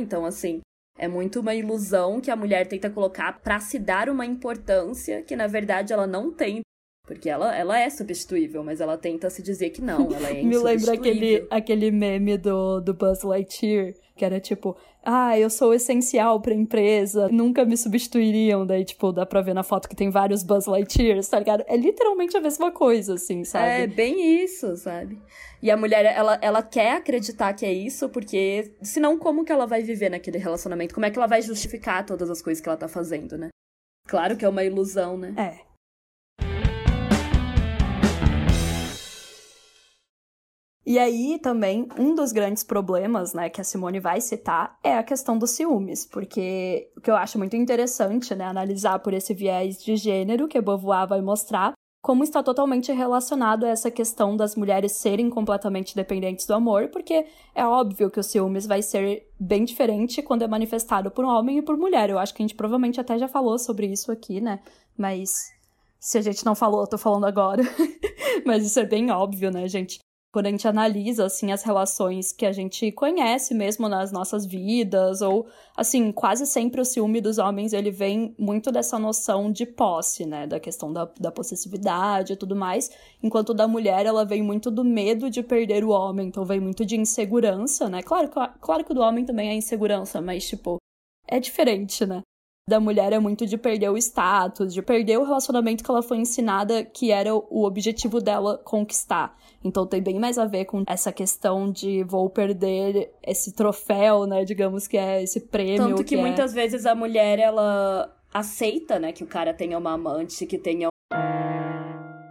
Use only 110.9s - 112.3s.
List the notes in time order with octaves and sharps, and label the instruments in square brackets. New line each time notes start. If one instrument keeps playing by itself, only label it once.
[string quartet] D#3 E3 [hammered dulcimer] F5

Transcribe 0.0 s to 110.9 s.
Então, assim, é muito uma ilusão que a mulher tenta colocar para se dar uma importância que, na verdade, ela não tem porque ela, ela é substituível, mas ela tenta se dizer que não, ela é Me lembra aquele, aquele meme do, do Buzz Lightyear, que era tipo, ah, eu sou essencial pra empresa, nunca me substituiriam. Daí, tipo, dá pra ver na foto que tem vários Buzz Lightyears, tá ligado? É literalmente a mesma coisa, assim, sabe? É, bem isso, sabe? E a mulher, ela, ela quer acreditar que é isso, porque senão como que ela vai viver naquele relacionamento? Como é que ela vai justificar todas as coisas que ela tá fazendo, né? Claro que é uma ilusão, né? É. E aí também um dos grandes problemas, né, que a Simone vai citar é a questão dos ciúmes, porque o que eu acho muito interessante, né, analisar por esse viés de gênero que Beauvoir vai mostrar como está totalmente relacionado a essa questão das mulheres serem completamente dependentes do amor, porque é óbvio que o ciúmes vai ser bem diferente quando é manifestado por um homem e por mulher. Eu acho que a gente provavelmente até já falou sobre isso aqui, né? Mas se a gente não falou, eu tô falando agora. Mas isso é bem óbvio, né, gente? Quando a gente analisa assim as relações que a gente conhece mesmo nas nossas vidas ou assim quase sempre o ciúme dos homens ele vem muito dessa noção de posse né? Da questão da, da possessividade e tudo mais enquanto da mulher ela vem muito do medo de perder o homem então vem muito de insegurança né? Claro claro que o do homem também é insegurança mas tipo é diferente né da mulher é muito de perder o status, de perder o relacionamento que ela foi ensinada que era o objetivo dela conquistar. Então tem bem mais a ver com essa questão de vou perder esse troféu, né, digamos que é esse prêmio. Tanto que, que é... muitas vezes a mulher ela aceita, né, que o cara tenha uma amante, que tenha